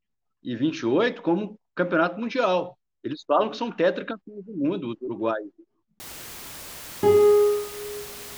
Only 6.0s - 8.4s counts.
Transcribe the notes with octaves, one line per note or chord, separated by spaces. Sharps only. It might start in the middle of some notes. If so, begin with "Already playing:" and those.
G#4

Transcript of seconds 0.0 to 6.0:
e 28 como campeonato mundial. Eles falam que são tetracampeões do mundo, os uruguaios.